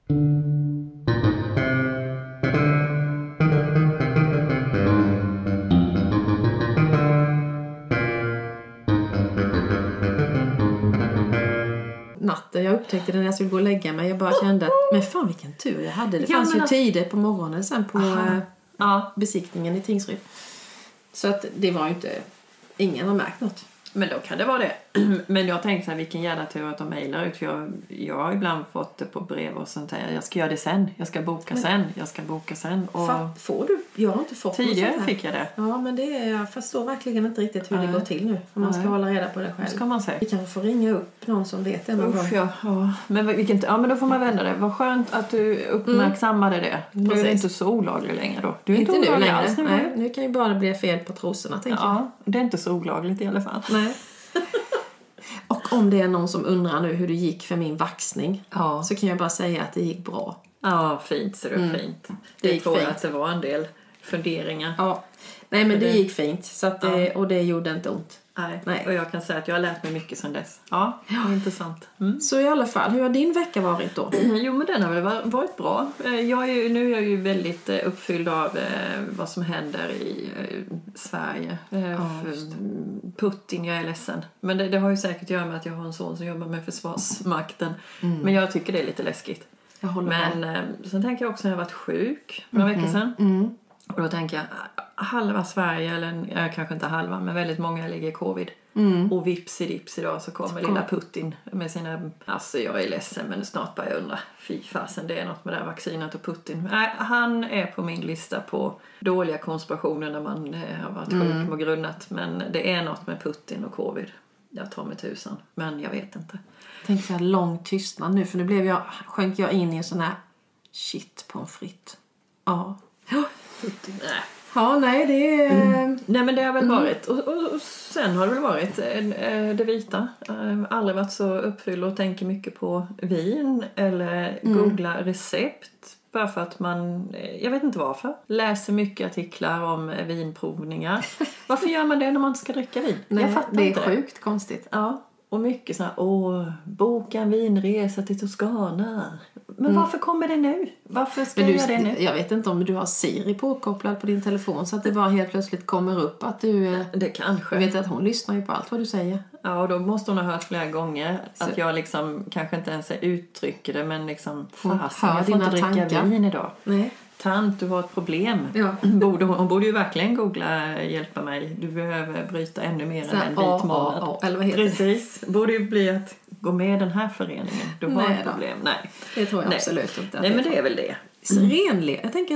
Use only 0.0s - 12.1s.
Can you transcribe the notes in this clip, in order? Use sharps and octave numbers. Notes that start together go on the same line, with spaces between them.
D3
A#2
G#2
C3
C3
D3
D#3
D3
D#3
C3
D#3
D3
C3
G2
G#2
G2
G2
F2
G2
G#2
G#2
A#2
A#2
D#3
D3
A#2
G#2
G2
G2
F2
G2
G2
D3
C3
G#2
G#2
C3
A#2
G#2
A#2